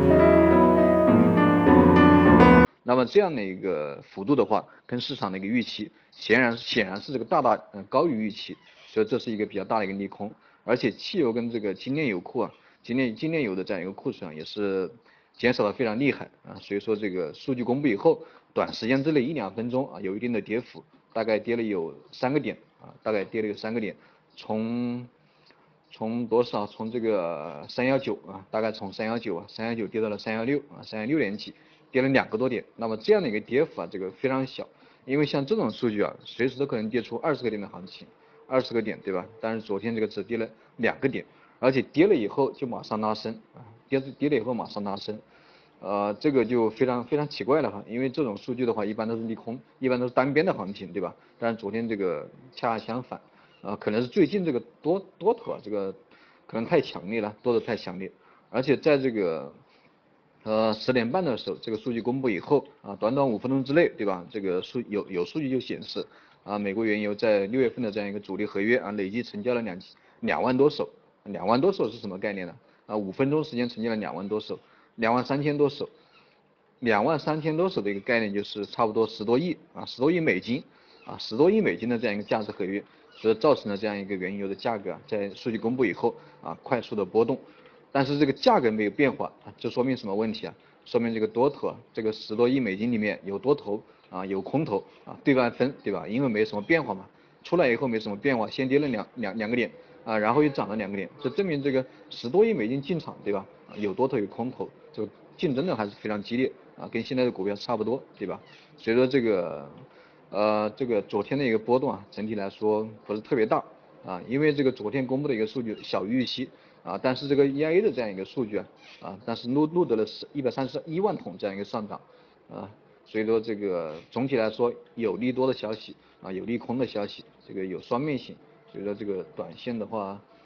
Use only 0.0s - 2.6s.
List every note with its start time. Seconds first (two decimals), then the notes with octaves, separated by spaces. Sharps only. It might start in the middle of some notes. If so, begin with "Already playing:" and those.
Already playing: E2 C#3 F#3
0.10 D#4
0.19 E4
0.48 F#3 B3 E4
0.77 D#4
1.07 G#2 F3 A#3
1.37 D4
1.66 F2 D3 F#3 B3
1.96 D4
2.25 D2 D3 F3 A#3
2.40 B3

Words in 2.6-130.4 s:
那么这样的一个幅度的话，跟市场的一个预期显然显然是这个大大嗯高于预期，所以这是一个比较大的一个利空，而且汽油跟这个精炼油库啊，精炼精炼油的这样一个库存也是。减少的非常厉害啊，所以说这个数据公布以后，短时间之内一两分钟啊，有一定的跌幅，大概跌了有三个点啊，大概跌了有三个点，从从多少？从这个三幺九啊，大概从三幺九啊，三幺九跌到了三幺六啊，三幺六点几，跌了两个多点。那么这样的一个跌幅啊，这个非常小，因为像这种数据啊，随时都可能跌出二十个点的行情，二十个点对吧？但是昨天这个只跌了两个点，而且跌了以后就马上拉升啊。跌跌了以后马上拉升，呃，这个就非常非常奇怪了哈，因为这种数据的话一般都是利空，一般都是单边的行情，对吧？但是昨天这个恰恰相反，啊，可能是最近这个多多头啊，这个可能太强烈了，多的太强烈，而且在这个呃十点半的时候，这个数据公布以后啊，短短五分钟之内，对吧？这个数有有数据就显示啊，美国原油在六月份的这样一个主力合约啊，累计成交了两两万多手，两万多手是什么概念呢？啊，五分钟时间成交了两万多手，两万三千多手，两万三千多手的一个概念就是差不多十多亿啊，十多亿美金啊，十多亿美金的这样一个价值合约，所以造成了这样一个原油的价格啊，在数据公布以后啊，快速的波动，但是这个价格没有变化啊，这说明什么问题啊？说明这个多头啊，这个十多亿美金里面有多头啊，有空头啊，对半分对吧？因为没什么变化嘛，出来以后没什么变化，先跌了两两两个点。啊，然后又涨了两个点，这证明这个十多亿美金进场，对吧？有多头有空头，就竞争的还是非常激烈啊，跟现在的股票差不多，对吧？所以说这个，呃，这个昨天的一个波动啊，整体来说不是特别大啊，因为这个昨天公布的一个数据小于预期 啊，但是这个 EIA 的这样一个数据啊，啊，但是录录得了是一百三十一万桶这样一个上涨啊，所以说这个总体来说有利多的消息啊，有利空的消息，这个有双面性。所以说这个短线的话，